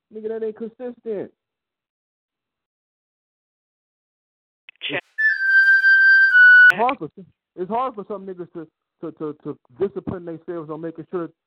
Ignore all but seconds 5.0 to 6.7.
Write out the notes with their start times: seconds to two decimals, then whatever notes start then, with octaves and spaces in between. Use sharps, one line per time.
5.18 A6
5.29 G6
5.47 G6
5.64 G6
5.80 G6
6.31 F#6